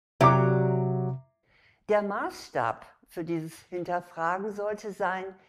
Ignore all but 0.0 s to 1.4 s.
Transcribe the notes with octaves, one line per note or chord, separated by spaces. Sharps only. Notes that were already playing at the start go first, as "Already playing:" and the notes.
C3 F#3 G4 D5 E5 A#5 D6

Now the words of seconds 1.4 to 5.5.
Der Maßstab für dieses Hinterfragen sollte sein,